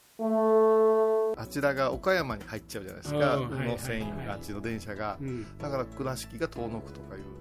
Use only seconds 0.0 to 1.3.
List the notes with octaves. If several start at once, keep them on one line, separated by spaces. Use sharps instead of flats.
A3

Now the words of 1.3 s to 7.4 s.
あちらが岡山に入っちゃうじゃないですか、うん宇野線、はいはいはいあっちの電車が。うん。だから倉敷が遠のくとかいう、